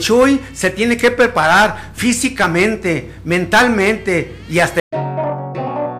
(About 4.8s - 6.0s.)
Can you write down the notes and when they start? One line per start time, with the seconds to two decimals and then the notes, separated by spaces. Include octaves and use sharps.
4.92 C#3 F#3 A#3 D#4
5.17 D#4
5.23 D4
5.38 C#4
5.55 B2 F#3 A3 C4
5.67 C#4
5.76 D4